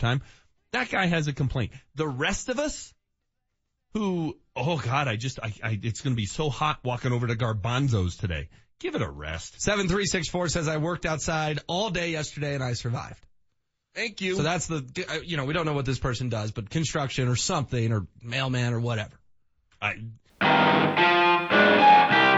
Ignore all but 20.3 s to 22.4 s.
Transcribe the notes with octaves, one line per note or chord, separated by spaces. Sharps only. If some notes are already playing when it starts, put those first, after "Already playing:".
G2 D#3
F3
G#2 D4
F2 G#5
C2 G4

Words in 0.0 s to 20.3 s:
time, that guy has a complaint. The rest of us who, oh God, I just, I, I it's going to be so hot walking over to Garbanzo's today. Give it a rest. 7364 says I worked outside all day yesterday and I survived. Thank you. So that's the, uh, you know, we don't know what this person does, but construction or something or mailman or whatever. I,